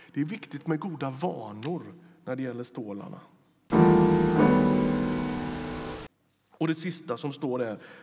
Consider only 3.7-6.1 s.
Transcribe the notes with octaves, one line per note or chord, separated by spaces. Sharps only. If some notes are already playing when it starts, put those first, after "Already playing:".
E2 D#3 F3 G3 A3 A#3
D2 D#3 F#3 G3 B3